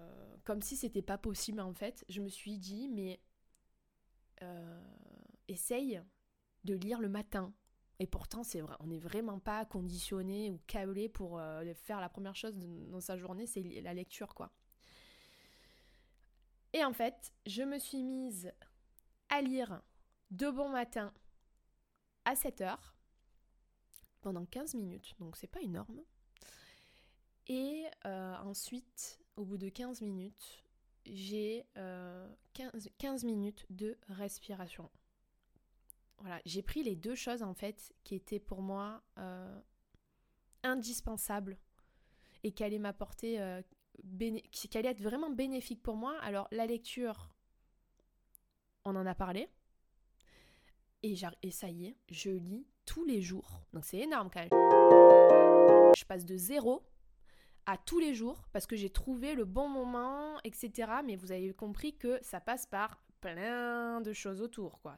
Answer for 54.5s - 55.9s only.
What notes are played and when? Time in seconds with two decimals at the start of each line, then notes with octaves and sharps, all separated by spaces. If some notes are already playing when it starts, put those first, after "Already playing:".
54.51 F3 G4 A#4
54.71 G#4 C5
54.90 F3 A#4 D5
55.10 D5 F5
55.29 D#4 C5 D#5
55.68 G#3 G#4 C5